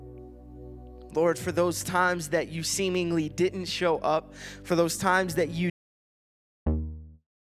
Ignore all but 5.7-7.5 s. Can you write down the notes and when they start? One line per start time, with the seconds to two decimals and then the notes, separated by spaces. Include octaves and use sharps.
6.66 D#2